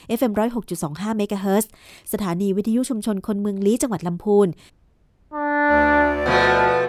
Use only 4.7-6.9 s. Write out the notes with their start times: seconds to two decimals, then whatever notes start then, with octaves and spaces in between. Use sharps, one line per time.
5.34 D4
5.70 D2 D5
6.26 B2 F3 A3 F#5